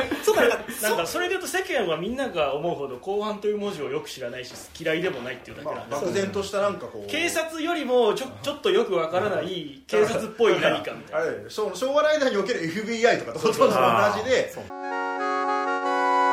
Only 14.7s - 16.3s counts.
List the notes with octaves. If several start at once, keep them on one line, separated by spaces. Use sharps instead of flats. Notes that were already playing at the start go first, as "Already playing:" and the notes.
Already playing: C#4 F#4
G#5
A#4 A#5
G#4 G#5
G#4 G#5
A#4 A#5
B4 B5